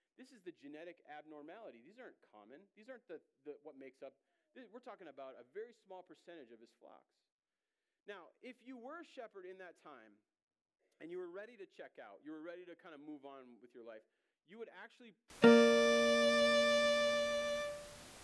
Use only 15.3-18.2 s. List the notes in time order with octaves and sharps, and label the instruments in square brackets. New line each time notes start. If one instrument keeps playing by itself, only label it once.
[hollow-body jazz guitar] A#3 [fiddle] D5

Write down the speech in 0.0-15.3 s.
this is the genetic abnormality. These aren't common. These aren't the, the what makes up. We're talking about a very small percentage of his flocks. Now, if you were a shepherd in that time and you were ready to check out, you were ready to kind of move on with your life, you would actually